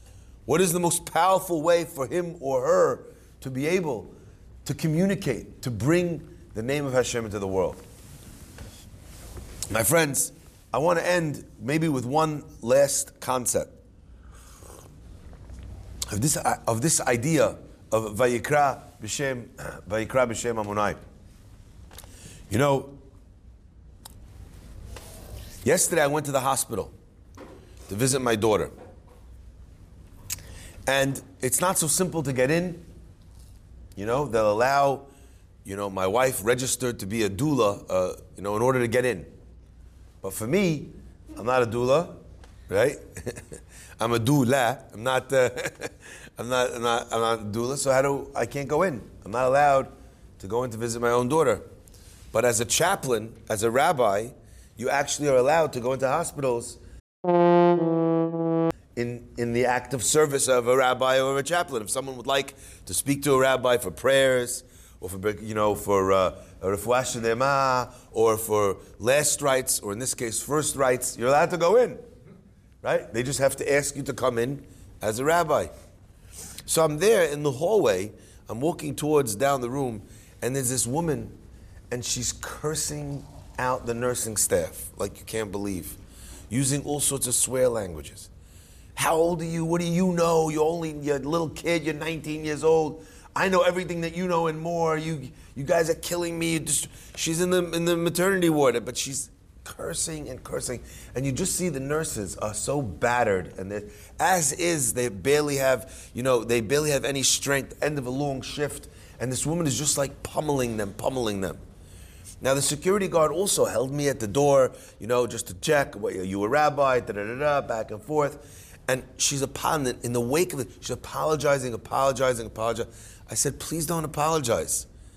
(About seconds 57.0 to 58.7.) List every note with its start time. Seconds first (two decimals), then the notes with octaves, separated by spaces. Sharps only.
57.24 F3
57.78 E3
58.31 E3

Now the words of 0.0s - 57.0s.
what is the most powerful way for him or her to be able to communicate, to bring the name of Hashem into the world. My friends, I want to end maybe with one last concept. Of this, of this idea of Vayikra b'Shem, Vayikra b'Shem Amunai. You know, yesterday I went to the hospital to visit my daughter. And it's not so simple to get in. You know, they'll allow, you know, my wife registered to be a doula, uh, you know, in order to get in. But for me, I'm not a doula, right? I'm a doula. I'm not. Uh, I'm not. I'm not. I'm not a doula. So how do I can't go in? I'm not allowed to go in to visit my own daughter. But as a chaplain, as a rabbi, you actually are allowed to go into hospitals